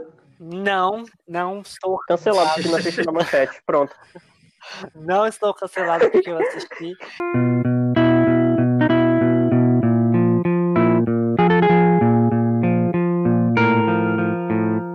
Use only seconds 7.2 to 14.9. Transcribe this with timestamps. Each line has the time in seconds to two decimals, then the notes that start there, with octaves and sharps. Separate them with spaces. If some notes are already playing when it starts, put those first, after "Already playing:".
Already playing: F4
7.34 B2
7.65 B2
7.96 B2 E4
8.27 B2
8.58 B2
8.81 D#4
8.89 B2 E4
9.21 B2
9.52 B2
9.83 A#2
10.14 F3
10.45 F3
10.76 A#2 E4
11.07 A#2
11.39 F3 G#4
11.50 A4
11.62 G#4
11.69 F3
12.01 A#2
12.32 A#2
12.63 F3
12.94 F3
13.25 A#2
13.57 A2 A#4
13.88 F3
14.18 F3
14.50 A2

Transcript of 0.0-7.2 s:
Não, não estou Cancelado, porque não assistiu na manchete. Pronto. Não estou cancelado porque eu assisti.